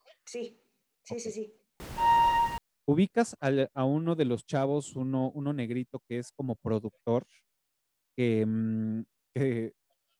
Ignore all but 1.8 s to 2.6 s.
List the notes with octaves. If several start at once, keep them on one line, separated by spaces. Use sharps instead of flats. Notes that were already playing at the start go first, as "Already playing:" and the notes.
A#5